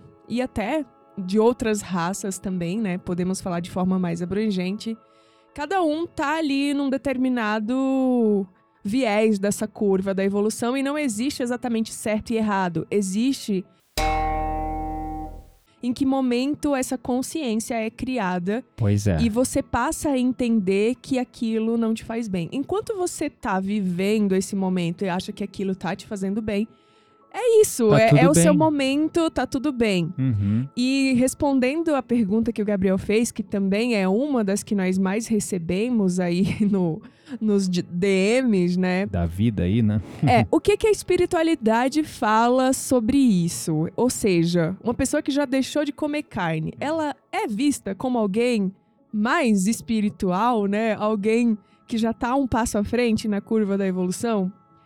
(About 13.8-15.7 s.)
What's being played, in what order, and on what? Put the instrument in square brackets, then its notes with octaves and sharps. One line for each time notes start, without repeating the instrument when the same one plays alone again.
[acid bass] E1 [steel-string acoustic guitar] D#3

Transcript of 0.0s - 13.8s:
e até de outras raças também, né? Podemos falar de forma mais abrangente. Cada um tá ali num determinado viés dessa curva da evolução e não existe exatamente certo e errado. Existe